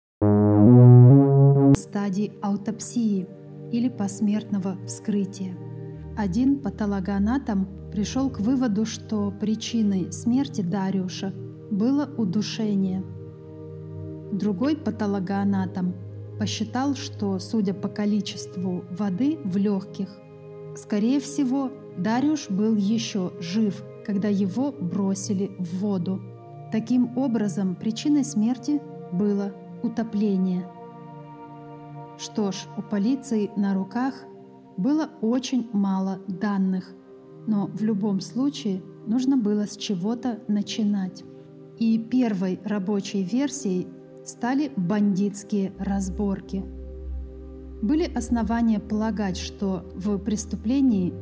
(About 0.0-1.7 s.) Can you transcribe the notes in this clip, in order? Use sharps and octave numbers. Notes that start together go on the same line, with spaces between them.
G#2
B2
C#3
C#3